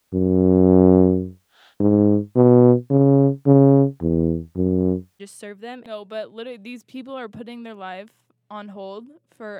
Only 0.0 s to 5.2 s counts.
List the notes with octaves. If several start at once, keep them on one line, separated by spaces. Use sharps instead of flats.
F#2
G#2
B2
C#3
C#3
E2
F#2